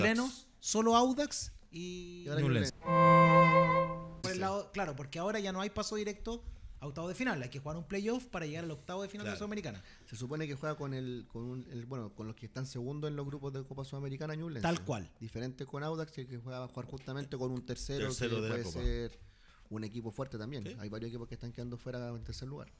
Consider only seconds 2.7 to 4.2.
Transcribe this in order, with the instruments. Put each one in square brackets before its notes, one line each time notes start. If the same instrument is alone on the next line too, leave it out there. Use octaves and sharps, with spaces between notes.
[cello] E3 C5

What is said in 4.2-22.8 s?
por el lado- claro, porque ahora ya no hay paso directo a octavo de final. Hay que jugar un playoff para llegar al octavo de final de la Claro. Sudamericana. Se supone que juega con el, con un- el- bueno, con los que están segundos en los grupos de Copa Sudamericana Ñublense. Tal cual. Diferente con Audax, que juega a jugar justamente con un tercero, Tercero que de puede ser un equipo fuerte también. Sí. Hay varios equipos que están quedando fuera en tercer lugar.